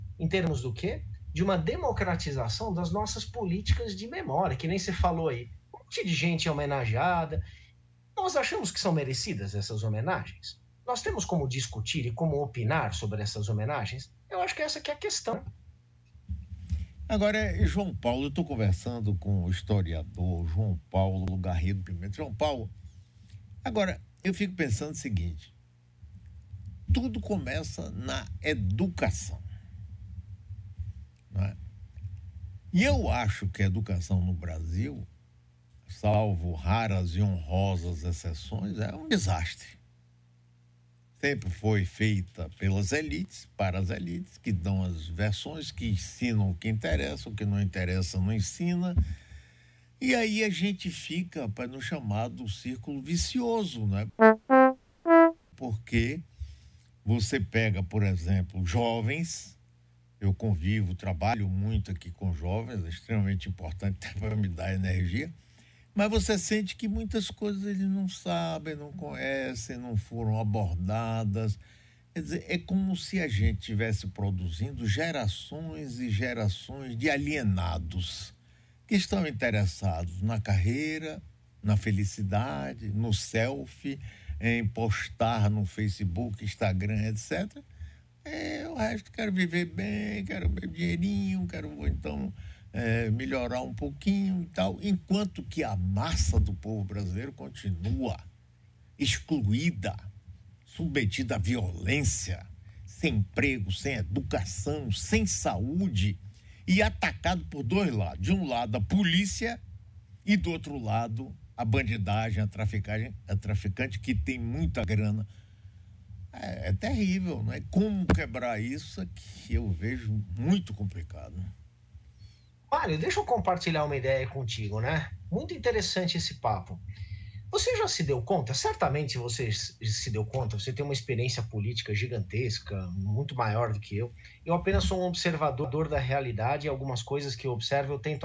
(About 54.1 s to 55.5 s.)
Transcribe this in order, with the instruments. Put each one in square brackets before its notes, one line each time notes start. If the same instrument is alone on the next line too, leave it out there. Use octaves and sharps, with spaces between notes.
[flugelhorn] A3
C4
E4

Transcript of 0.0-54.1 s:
Em termos do quê? De uma democratização das nossas políticas de memória, que nem você falou aí. Um monte de gente homenageada. Nós achamos que são merecidas essas homenagens? Nós temos como discutir e como opinar sobre essas homenagens? Eu acho que essa que é a questão. Agora, João Paulo, eu estou conversando com o historiador João Paulo Garrido Pimenta. João Paulo, agora, eu fico pensando o seguinte: tudo começa na educação. É? E eu acho que a educação no Brasil, salvo raras e honrosas exceções, é um desastre sempre foi feita pelas elites, para as elites, que dão as versões, que ensinam o que interessa, o que não interessa não ensina. E aí a gente fica para no chamado círculo vicioso, né?